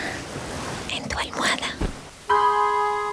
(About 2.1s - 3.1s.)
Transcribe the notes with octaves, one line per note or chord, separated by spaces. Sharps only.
G#4 B5 C6 G6